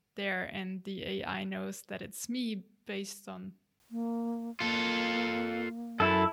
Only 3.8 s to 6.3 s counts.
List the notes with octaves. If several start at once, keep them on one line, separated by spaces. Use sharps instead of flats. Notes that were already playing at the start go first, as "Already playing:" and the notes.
A#3
A#3 F4 A4
F#2 E4 A4